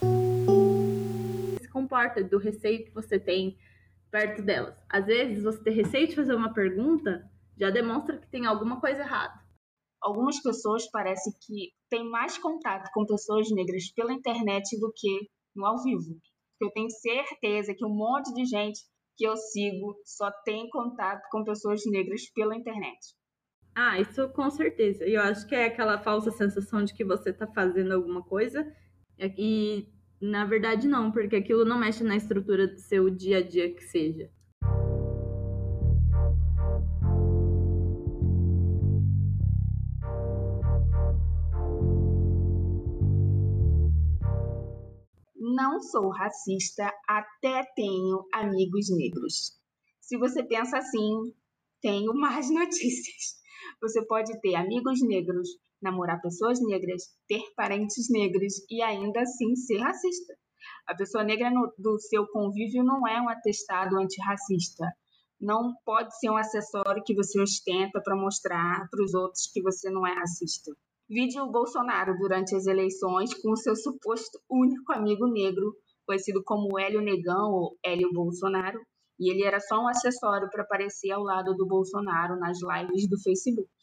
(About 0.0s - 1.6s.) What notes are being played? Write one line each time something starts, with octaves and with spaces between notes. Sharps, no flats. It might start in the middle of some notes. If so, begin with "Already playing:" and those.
A#2 F#4
A3 G4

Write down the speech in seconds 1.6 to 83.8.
se comporta, do receio que você tem perto delas. Às vezes, você ter receio de fazer uma pergunta já demonstra que tem alguma coisa errada. Algumas pessoas parecem que têm mais contato com pessoas negras pela internet do que no ao vivo. Eu tenho certeza que um monte de gente que eu sigo só tem contato com pessoas negras pela internet. Ah, isso com certeza. Eu acho que é aquela falsa sensação de que você está fazendo alguma coisa e na verdade não, porque aquilo não mexe na estrutura do seu dia a dia que seja. Não sou racista, até tenho amigos negros. Se você pensa assim, tenho mais notícias. Você pode ter amigos negros, namorar pessoas negras, ter parentes negros e ainda assim ser racista. A pessoa negra no, do seu convívio não é um atestado antirracista. Não pode ser um acessório que você ostenta para mostrar para os outros que você não é racista. Vide o Bolsonaro durante as eleições com o seu suposto único amigo negro, conhecido como Hélio Negão ou Hélio Bolsonaro, e ele era só um acessório para aparecer ao lado do Bolsonaro nas lives do Facebook.